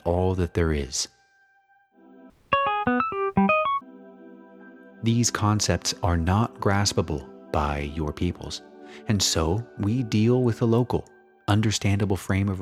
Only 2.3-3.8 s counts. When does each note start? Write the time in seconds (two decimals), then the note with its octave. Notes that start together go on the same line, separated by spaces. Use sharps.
2.53 C#5
2.67 G#4
2.87 B3
3.00 E6
3.12 G4
3.37 G3
3.49 D#5
3.65 C#6